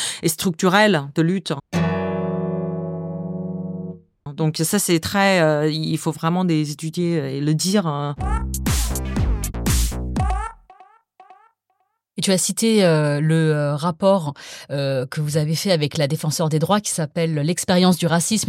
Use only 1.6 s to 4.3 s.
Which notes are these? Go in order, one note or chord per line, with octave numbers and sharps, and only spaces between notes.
F#2 C#3 E3 F#3 D5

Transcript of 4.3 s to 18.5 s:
Donc ça, c'est très... Euh, il faut vraiment des étudier et le dire. Et tu as cité euh, le euh, rapport euh, que vous avez fait avec la défenseur des droits qui s'appelle L'expérience du racisme